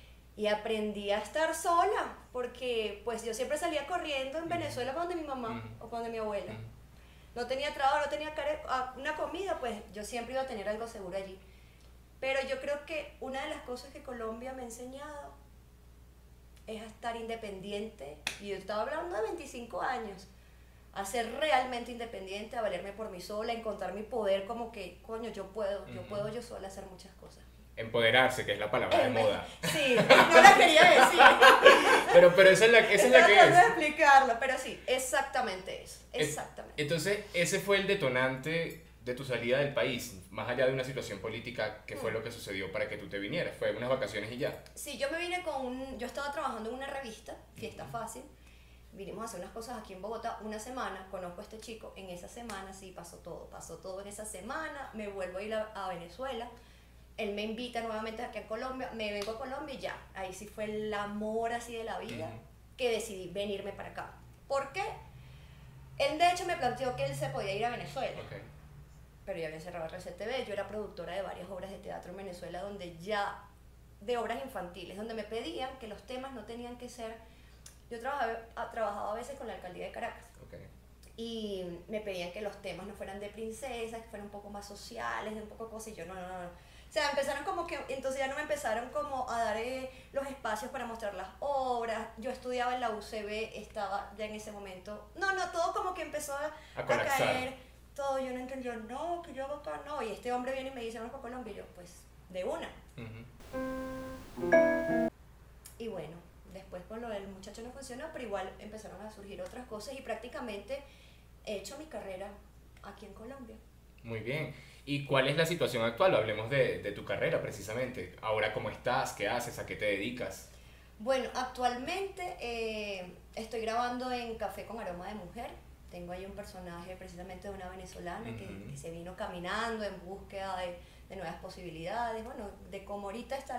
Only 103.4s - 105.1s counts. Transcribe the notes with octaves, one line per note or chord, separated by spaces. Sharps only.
C4
B2 F3
B3 D4 E4 E5 G#6
E3 A#3